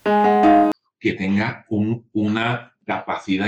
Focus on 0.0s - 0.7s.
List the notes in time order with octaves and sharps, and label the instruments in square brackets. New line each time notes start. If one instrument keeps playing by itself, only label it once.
[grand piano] G#3 [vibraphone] G#5
[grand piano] G#3 [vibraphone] F#5
[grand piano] D#4 [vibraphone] F5